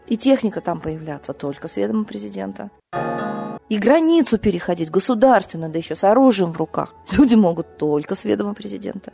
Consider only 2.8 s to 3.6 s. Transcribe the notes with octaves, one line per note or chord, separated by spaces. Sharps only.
D#2 C#3 F3
G#3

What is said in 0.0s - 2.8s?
И техника там появляться только с ведома президента.